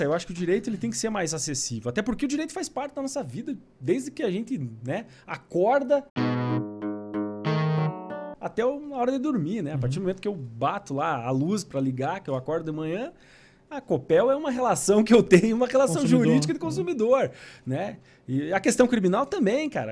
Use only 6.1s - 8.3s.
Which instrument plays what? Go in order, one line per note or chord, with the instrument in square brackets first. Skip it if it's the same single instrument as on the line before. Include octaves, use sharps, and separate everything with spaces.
[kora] G#2 [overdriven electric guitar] B2
[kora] G#2
G#2
G#2
[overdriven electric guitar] D#3 [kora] A3
[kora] F#3
D4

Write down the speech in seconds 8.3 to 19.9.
até a hora de dormir. Né? A partir do momento que eu bato lá a luz para ligar, que eu acordo de manhã, a Copel é uma relação que eu tenho, uma relação consumidor. jurídica de consumidor, né? E a questão criminal também, cara.